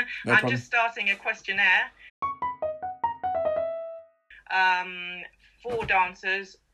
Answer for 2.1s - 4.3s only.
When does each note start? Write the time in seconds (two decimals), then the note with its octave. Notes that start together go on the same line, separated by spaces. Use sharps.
2.22 C#6
2.42 B5
2.62 D#5
2.82 F#5
3.04 A#5
3.24 F#5
3.35 E5
3.45 D#5
3.56 E5